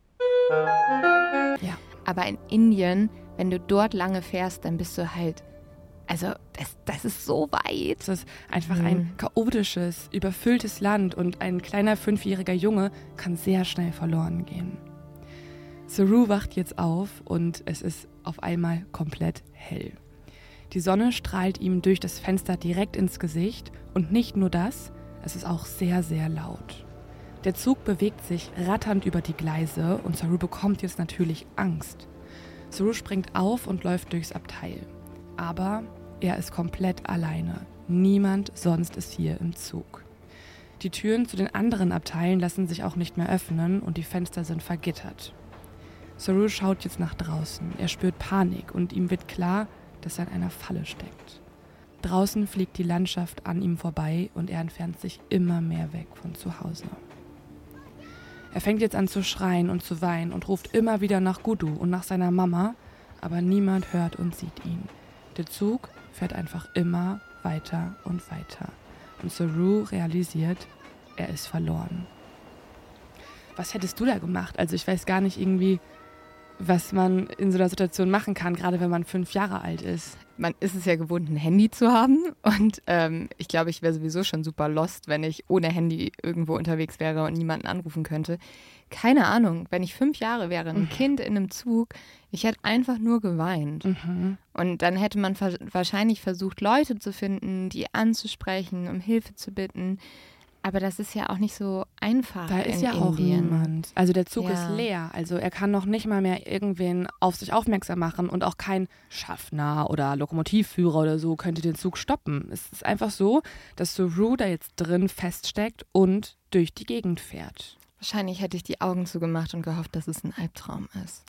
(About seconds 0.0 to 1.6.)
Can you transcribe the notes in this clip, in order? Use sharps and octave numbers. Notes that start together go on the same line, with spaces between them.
B4
D#3
G#5
C4
F4
C#4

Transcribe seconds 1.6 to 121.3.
Ja. Aber in Indien, wenn du dort lange fährst, dann bist du halt also das, das ist so weit. Es ist einfach mhm. ein chaotisches, überfülltes Land und ein kleiner fünfjähriger Junge kann sehr schnell verloren gehen. Saru wacht jetzt auf und es ist auf einmal komplett hell. Die Sonne strahlt ihm durch das Fenster direkt ins Gesicht und nicht nur das, es ist auch sehr, sehr laut. Der Zug bewegt sich ratternd über die Gleise und Saru bekommt jetzt natürlich Angst. Saru springt auf und läuft durchs Abteil. Aber er ist komplett alleine. Niemand sonst ist hier im Zug. Die Türen zu den anderen Abteilen lassen sich auch nicht mehr öffnen und die Fenster sind vergittert. Saru schaut jetzt nach draußen. Er spürt Panik und ihm wird klar, dass er in einer Falle steckt. Draußen fliegt die Landschaft an ihm vorbei und er entfernt sich immer mehr weg von zu Hause. Er fängt jetzt an zu schreien und zu weinen und ruft immer wieder nach Gudu und nach seiner Mama, aber niemand hört und sieht ihn. Der Zug fährt einfach immer weiter und weiter. Und Saru realisiert, er ist verloren. Was hättest du da gemacht? Also ich weiß gar nicht irgendwie, was man in so einer Situation machen kann, gerade wenn man fünf Jahre alt ist. Man ist es ja gewohnt, ein Handy zu haben. Und ähm, ich glaube, ich wäre sowieso schon super lost, wenn ich ohne Handy irgendwo unterwegs wäre und niemanden anrufen könnte. Keine Ahnung, wenn ich fünf Jahre wäre, ein mhm. Kind in einem Zug, ich hätte einfach nur geweint. Mhm. Und dann hätte man wahrscheinlich versucht, Leute zu finden, die anzusprechen, um Hilfe zu bitten. Aber das ist ja auch nicht so einfach. Da ist ja Indien. auch niemand. Also der Zug ja. ist leer. Also er kann noch nicht mal mehr irgendwen auf sich aufmerksam machen und auch kein Schaffner oder Lokomotivführer oder so könnte den Zug stoppen. Es ist einfach so, dass Saru da jetzt drin feststeckt und durch die Gegend fährt. Wahrscheinlich hätte ich die Augen zugemacht und gehofft, dass es ein Albtraum ist.